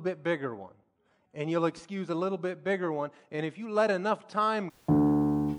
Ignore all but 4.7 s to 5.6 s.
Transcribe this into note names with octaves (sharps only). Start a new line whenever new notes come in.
D2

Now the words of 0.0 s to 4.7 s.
bit bigger one and you'll excuse a little bit bigger one. And if you let enough time